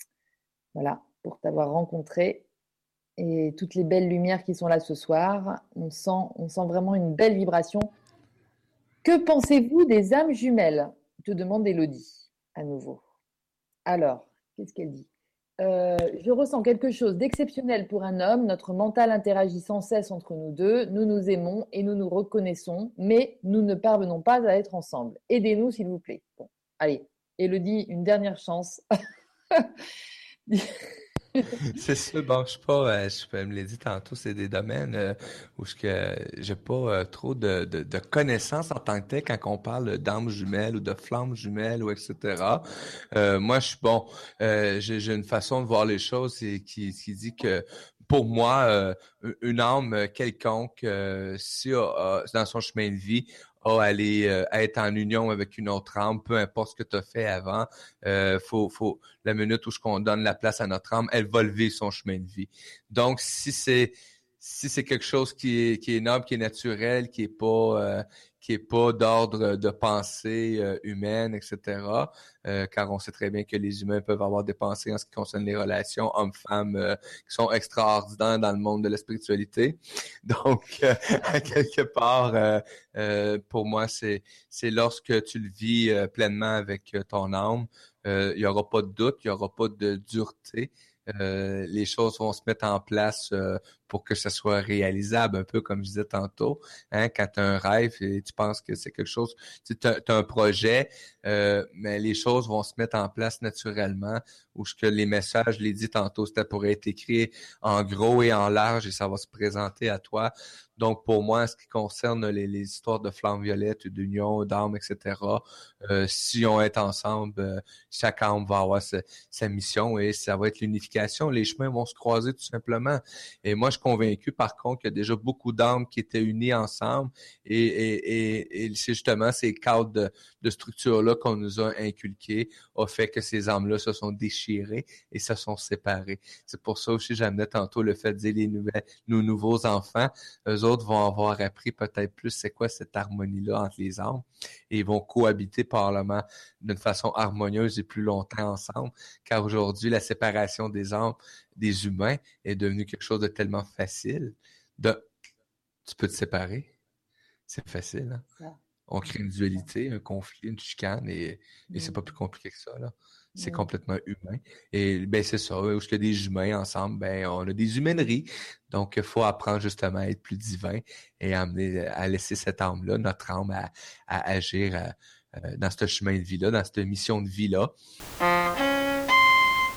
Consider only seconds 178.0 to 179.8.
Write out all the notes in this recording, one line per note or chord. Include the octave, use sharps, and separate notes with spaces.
F3
C#4
C6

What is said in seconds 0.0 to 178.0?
voilà, pour t'avoir rencontré et toutes les belles lumières qui sont là ce soir, on sent, on sent vraiment une belle vibration. Que pensez-vous des âmes jumelles? Te demande Elodie à nouveau. Alors, qu'est-ce qu'elle dit? Euh, je ressens quelque chose d'exceptionnel pour un homme. Notre mental interagit sans cesse entre nous deux. Nous nous aimons et nous nous reconnaissons, mais nous ne parvenons pas à être ensemble. Aidez-nous, s'il vous plaît. Bon, allez. Elodie, une dernière chance. c'est ça, bon, je sais pas, euh, je me l'ai dit tantôt, c'est des domaines euh, où je que j'ai pas euh, trop de, de, connaissances en tant que tel quand on parle d'armes jumelles ou de flammes jumelles ou etc. moi, je suis bon, j'ai une façon de voir les choses qui, qui dit que pour moi, une âme quelconque, si dans son chemin de vie, à aller euh, être en union avec une autre âme, peu importe ce que tu as fait avant, euh, faut, faut la minute où je qu'on donne la place à notre âme, elle va lever son chemin de vie. Donc si c'est si c'est quelque chose qui est qui est noble, qui est naturel, qui est pas euh, qui est pas d'ordre de pensée euh, humaine, etc. Euh, car on sait très bien que les humains peuvent avoir des pensées en ce qui concerne les relations hommes-femmes euh, qui sont extraordinaires dans le monde de la spiritualité. Donc, à quelque part, pour moi, c'est c'est lorsque tu le vis pleinement avec ton âme, il y aura pas de doute, il y aura pas de dureté. Euh, les choses vont se mettre en place euh, pour que ça soit réalisable, un peu comme je disais tantôt. Hein, quand tu as un rêve et tu penses que c'est quelque chose, tu as, un projet, euh, mais les choses vont se mettre en place naturellement, ou ce que les messages, je l'ai dit tantôt, c'était pour être écrit en gros et en large et ça va se présenter à toi. Donc, pour moi, en ce qui concerne les, histoires de flammes violettes, d'union, d'armes, etc., euh, si on est ensemble, euh, chaque âme va avoir sa, mission et ça va être l'unification. Les chemins vont se croiser tout simplement. Et moi, suis convaincu, par contre, qu'il y a déjà beaucoup d'âmes qui étaient unies ensemble et, c'est justement ces cadres de, de structure-là qu'on nous a inculqués a fait que ces âmes-là se sont déchirées et se sont séparées. C'est pour ça aussi, j'amenais tantôt le fait de dire les nouvelles, nos nouveaux enfants, autres vont avoir appris peut-être plus c'est quoi cette harmonie-là entre les âmes et ils vont cohabiter probablement d'une façon harmonieuse et plus longtemps ensemble. Car aujourd'hui, la séparation des âmes, des humains, est devenue quelque chose de tellement facile. De, tu peux te séparer. C'est facile, hein? On crée une dualité, un conflit, une chicane et, et c'est pas plus compliqué que ça, là. C'est complètement humain. Et ben c'est ça, où je des humains ensemble, ben on a des humaineries. Donc il faut apprendre justement à être plus divin et à amener à laisser cette âme-là, notre âme, à, agir euh, euh, dans ce chemin de vie-là, dans cette mission de vie-là.